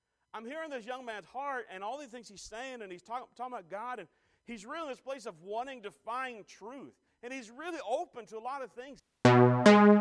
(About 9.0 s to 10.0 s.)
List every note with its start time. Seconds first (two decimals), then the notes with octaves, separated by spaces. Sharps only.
9.25 B2
9.66 G#3